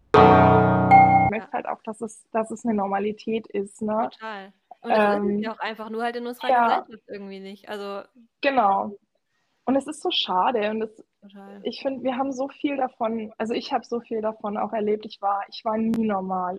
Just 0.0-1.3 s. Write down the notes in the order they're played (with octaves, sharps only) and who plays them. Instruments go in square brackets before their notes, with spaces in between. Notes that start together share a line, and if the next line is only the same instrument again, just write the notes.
[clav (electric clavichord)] F#2 B2 D#3 [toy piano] A4
[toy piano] G5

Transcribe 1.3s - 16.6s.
möchte halt auch, dass es, dass es eine Normalität ist. Ne? Total. Und das ähm, ist ja auch einfach nur halt in unserer ja. Gesellschaft irgendwie nicht. Also genau. Und es ist so schade. Und es, ich finde, wir haben so viel davon, also ich habe so viel davon auch erlebt. Ich war, ich war nie normal.